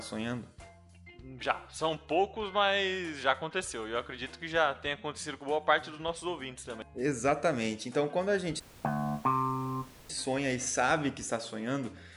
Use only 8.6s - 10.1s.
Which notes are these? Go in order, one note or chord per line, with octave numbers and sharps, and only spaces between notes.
D2
C3